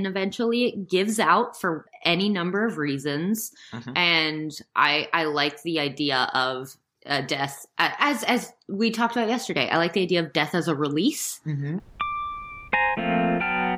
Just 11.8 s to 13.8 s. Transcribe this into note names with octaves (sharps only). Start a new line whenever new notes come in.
D6
C5 G#5 A#5
F3 A3 A#3 C4 F4
F#3 B3 G5 A5 F6